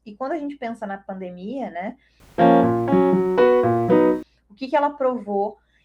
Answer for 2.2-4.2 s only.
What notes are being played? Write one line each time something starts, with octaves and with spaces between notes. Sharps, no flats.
F3 A#3 C#4
A#2
F#3 C#4
F#3
B3 F#4 B4
A#2
F#3 B3 D#4